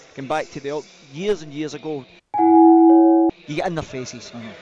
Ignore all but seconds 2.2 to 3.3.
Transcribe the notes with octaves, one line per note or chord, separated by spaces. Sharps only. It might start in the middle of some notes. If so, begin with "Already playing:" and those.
G#5
E4 F#5
E4
C#5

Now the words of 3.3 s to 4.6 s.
you get in their faces. Mm-hmm.